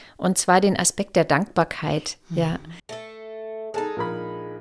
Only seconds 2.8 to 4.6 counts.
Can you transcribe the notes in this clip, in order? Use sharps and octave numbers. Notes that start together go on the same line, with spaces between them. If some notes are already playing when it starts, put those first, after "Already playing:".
A3 A4
G#3 D#4 A4 A5
A#1 A#4 B5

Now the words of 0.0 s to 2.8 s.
und zwar den Aspekt der Dankbarkeit, mhm. ja,